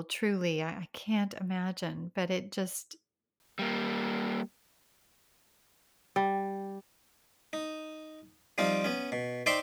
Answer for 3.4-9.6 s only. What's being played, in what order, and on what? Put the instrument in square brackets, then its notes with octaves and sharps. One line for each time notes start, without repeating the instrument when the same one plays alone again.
[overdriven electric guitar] G3 A#3
[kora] G3
[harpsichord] D#4
F3 G3 C4 D#4 F4
B3 C#4
B2
D#4 C5 D5 E5 G5 C6